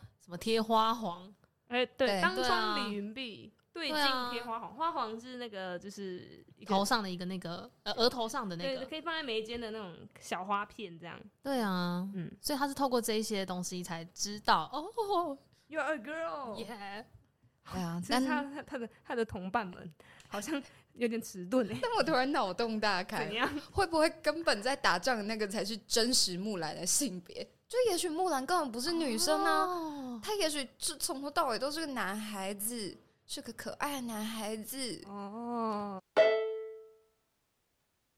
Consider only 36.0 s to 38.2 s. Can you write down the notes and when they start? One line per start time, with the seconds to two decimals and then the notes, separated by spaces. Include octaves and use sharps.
36.17 A4 E5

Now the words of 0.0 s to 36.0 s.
什么贴花黄，哎、欸，对，当窗理云鬓，对镜贴花黄，花黄是那个就是头上的一个那个呃额头上的那个，可以放在眉间的那种小花片，这样。对啊，嗯，所以他是透过这一些东西才知道哦，You're a girl，耶，Yeah. 对啊，但他他他的他的同伴们好像。有点迟钝哎， 但我突然脑洞大开，怎样？会不会根本在打仗的那个才是真实木兰的性别？就也许木兰根本不是女生呢、啊，哦、他也许是从头到尾都是个男孩子，是个可爱的男孩子哦。